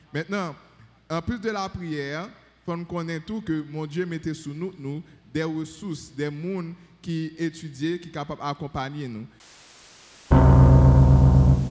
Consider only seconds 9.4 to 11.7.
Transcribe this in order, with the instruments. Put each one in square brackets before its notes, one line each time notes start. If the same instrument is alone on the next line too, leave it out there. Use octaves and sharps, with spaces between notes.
[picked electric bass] F#1 C#2 F#2 C3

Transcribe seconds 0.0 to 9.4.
Maintenant, en plus de la prière, il faut nous connaître tout que mon Dieu mettait sous nous, nous des ressources, des mondes qui étudient, qui sont capables d'accompagner nous.